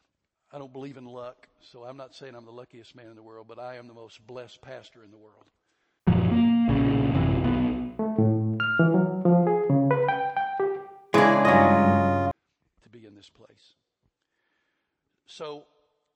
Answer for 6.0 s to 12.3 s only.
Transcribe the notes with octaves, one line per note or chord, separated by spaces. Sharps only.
F#2 A#2 F3 F#3
A#3
B1 A#2 C#3
A1 F#2 C3 E3
B1 B3
A3
A2
F6
E3
F#3
F3
G#4
C#3
B4
G5
G5
G4
C#3 E3 G#3 D4
G2 F#3 C#4 F4 D#5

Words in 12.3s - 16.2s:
to be in this place. So